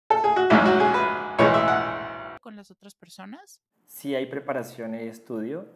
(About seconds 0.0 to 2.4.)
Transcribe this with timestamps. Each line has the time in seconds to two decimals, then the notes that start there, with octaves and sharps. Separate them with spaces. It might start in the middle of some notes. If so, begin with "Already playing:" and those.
0.10 A4
0.24 G#4
0.36 F#4
0.50 A1 G#2 F#3 E4
0.65 F#4
0.80 G#4
0.94 B4
1.38 B1 A2 E3 G#3 C#5
1.54 E5
1.68 F#5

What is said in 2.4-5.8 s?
con las otras personas si hay preparación y estudio.